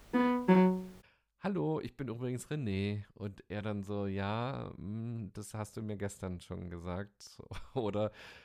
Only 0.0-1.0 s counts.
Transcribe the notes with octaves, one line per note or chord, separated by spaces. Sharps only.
B3
F#3